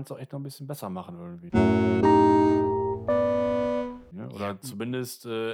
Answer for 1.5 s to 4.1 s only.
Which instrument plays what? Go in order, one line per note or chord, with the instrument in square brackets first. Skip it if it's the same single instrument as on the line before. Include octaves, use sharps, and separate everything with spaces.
[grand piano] F#2 A2 [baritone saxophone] F#3
[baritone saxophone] D#4 [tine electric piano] G4 A#5
[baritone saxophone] B3 [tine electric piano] D5